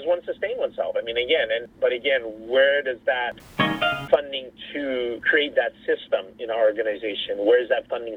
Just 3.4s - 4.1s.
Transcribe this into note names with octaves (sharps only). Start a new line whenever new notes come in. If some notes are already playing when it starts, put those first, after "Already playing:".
D#3 G3 A#3 C#4 C#5 D#5
D#5 F5
C#3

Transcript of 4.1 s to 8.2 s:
funding to create that system in our organization? Where is that funding